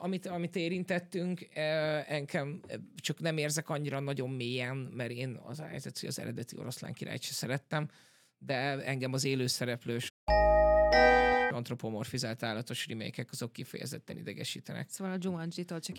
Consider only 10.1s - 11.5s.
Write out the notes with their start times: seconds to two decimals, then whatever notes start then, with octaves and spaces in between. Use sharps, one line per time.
10.28 A1 D#5 G#5 A#6
10.93 B3 G5 A#6 B6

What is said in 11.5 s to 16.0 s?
antropomorfizált állatos remékek azok kifejezetten idegesítenek. Szóval a Jumanji-tól csak